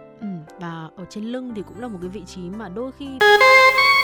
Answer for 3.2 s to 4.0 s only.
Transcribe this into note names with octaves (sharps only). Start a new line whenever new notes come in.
G#4
C5
C#6